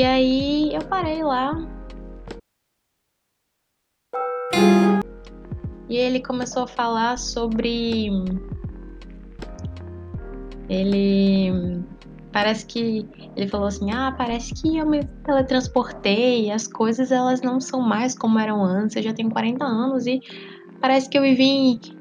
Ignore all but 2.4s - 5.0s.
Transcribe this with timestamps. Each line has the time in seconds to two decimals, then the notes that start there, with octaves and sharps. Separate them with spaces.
4.13 B4 G5 E6
4.53 G3 E4 F4 G#4